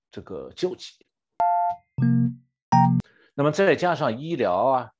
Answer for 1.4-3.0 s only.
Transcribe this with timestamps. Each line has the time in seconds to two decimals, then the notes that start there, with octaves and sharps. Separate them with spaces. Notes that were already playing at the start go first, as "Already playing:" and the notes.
Already playing: F5 A5
1.98 C3 F3 A#3
2.72 C3 F3 A#3 G5 A#5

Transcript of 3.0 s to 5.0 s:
那么再加上医疗啊。